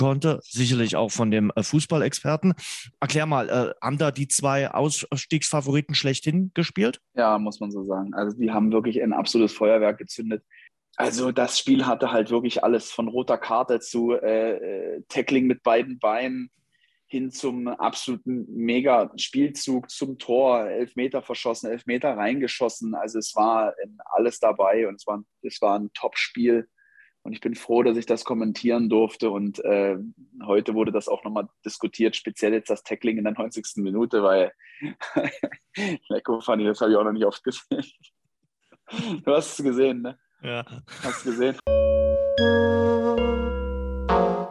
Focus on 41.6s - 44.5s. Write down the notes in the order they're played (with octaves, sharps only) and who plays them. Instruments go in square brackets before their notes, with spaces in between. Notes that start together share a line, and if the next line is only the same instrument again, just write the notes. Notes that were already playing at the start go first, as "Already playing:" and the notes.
[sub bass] D2 [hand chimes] C#5
[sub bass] F#2 [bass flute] A#3 [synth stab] G#6
[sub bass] C2 [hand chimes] B4
[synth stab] F3 F#3 A#3 [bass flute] G#4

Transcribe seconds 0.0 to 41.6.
konnte, sicherlich auch von dem äh, Fußballexperten. Erklär mal, äh, haben da die zwei Ausstiegsfavoriten schlechthin gespielt? Ja, muss man so sagen. Also die haben wirklich ein absolutes Feuerwerk gezündet. Also das Spiel hatte halt wirklich alles von roter Karte zu äh, äh, Tackling mit beiden Beinen hin zum absoluten Mega-Spielzug zum Tor, elf Meter verschossen, elf Meter reingeschossen. Also es war alles dabei und es war, es war ein Top-Spiel. Und ich bin froh, dass ich das kommentieren durfte. Und äh, heute wurde das auch nochmal diskutiert, speziell jetzt das Tackling in der 90. Minute, weil Lecko Fanny, das habe ich auch noch nicht oft gesehen. Du hast es gesehen, ne? Ja. Hast du gesehen?